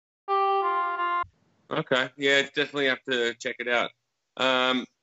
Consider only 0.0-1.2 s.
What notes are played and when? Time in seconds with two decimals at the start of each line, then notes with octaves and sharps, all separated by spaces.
0.28 G4
0.63 F4
0.98 F4